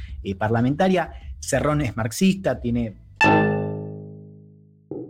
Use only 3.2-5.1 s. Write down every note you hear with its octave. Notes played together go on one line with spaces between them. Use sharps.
G#1 A5